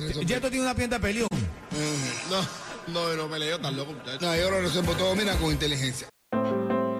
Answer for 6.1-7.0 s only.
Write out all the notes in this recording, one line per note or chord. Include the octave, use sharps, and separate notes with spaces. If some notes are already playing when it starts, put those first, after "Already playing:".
A2 C4
G3
A2 C4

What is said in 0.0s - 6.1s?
resolver. Yeto tiene una pierna de peleón. No, no, no peleo tan loco, muchacho. No, yo lo resuelvo todo, mira, con inteligencia.